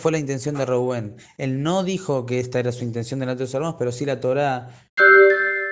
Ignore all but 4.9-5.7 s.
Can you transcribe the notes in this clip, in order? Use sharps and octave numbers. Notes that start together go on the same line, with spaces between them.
G4 D5 E6 F#6 G6 C7
C7
A6